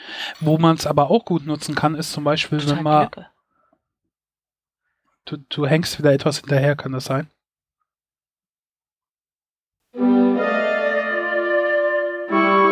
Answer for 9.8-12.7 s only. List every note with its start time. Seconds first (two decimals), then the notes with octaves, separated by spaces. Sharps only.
9.95 G3 B3
10.36 A3 D5 D#5 F5
11.12 F4
12.30 G3 E4 C#6